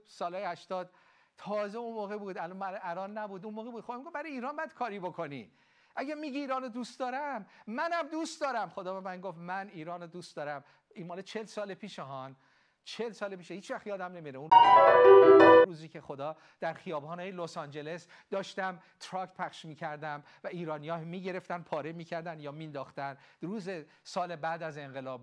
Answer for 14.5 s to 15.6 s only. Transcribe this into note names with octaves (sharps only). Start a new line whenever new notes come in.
F#5 A#5
G5 B5
C#5 E5
B4 D5
G4 B4
E4 G4
B4 D5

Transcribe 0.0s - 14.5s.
سالهای 80 تازه اون موقع بود. الان ایران نبود. اون موقع بود. خب برای ایران باید کاری بکنی. اگه میگی ایران رو دوست دارم منم دوست دارم. خدا به من گفت من ایران رو دوست دارم. این مال 40 سال پیش هان. چل سال پیشه هیچ وقت یادم نمیره اون